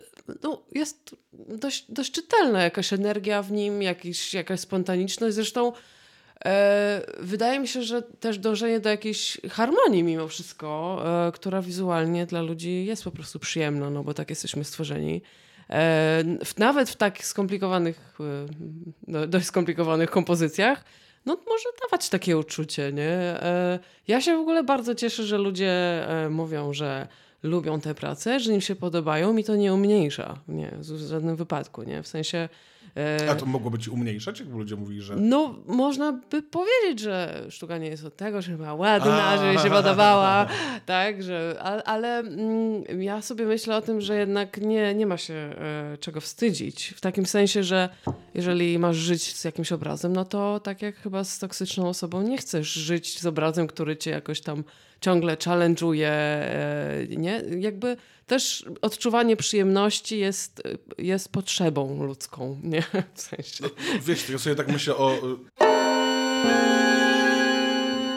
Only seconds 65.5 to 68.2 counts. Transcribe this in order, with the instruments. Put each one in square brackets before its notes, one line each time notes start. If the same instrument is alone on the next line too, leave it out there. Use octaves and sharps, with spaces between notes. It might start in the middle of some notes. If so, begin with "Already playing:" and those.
[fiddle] C4 F#6 [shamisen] A4 D#5 [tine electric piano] A#5
[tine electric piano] A#3 G#4 [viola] G4 G#5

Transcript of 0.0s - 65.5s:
no, jest dość, dość czytelna jakaś energia w nim, jakiś, jakaś spontaniczność. Zresztą E, wydaje mi się, że też dążenie do jakiejś harmonii mimo wszystko, e, która wizualnie dla ludzi jest po prostu przyjemna, no bo tak jesteśmy stworzeni. E, nawet w tak skomplikowanych, e, no, dość skomplikowanych kompozycjach, no może dawać takie uczucie, nie? E, ja się w ogóle bardzo cieszę, że ludzie e, mówią, że lubią tę pracę, że im się podobają, mi to nie umniejsza, nie, w żadnym wypadku, nie? W sensie... e, A to mogłoby ci umniejszać, jakby ludzie mówili, że... no, można by powiedzieć, że sztuka nie jest od tego, żeby była ładna, A. żeby się podobała, tak, że, ale, ale mm, ja sobie myślę o tym, że jednak nie, nie ma się e, czego wstydzić. W takim sensie, że jeżeli masz żyć z jakimś obrazem, no to tak jak chyba z toksyczną osobą, nie chcesz żyć z obrazem, który cię jakoś tam ciągle challenge'uje, e, nie? Jakby też odczuwanie przyjemności jest, jest potrzebą ludzką, nie? W sensie. Wiesz, ja sobie tak myślę o...